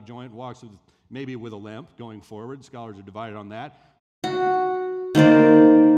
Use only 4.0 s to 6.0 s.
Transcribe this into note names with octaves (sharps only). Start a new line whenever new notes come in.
F#4
D#3 A#3 C5 D5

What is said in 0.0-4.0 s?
joint, walks with maybe with a limp going forward. Scholars are divided on that.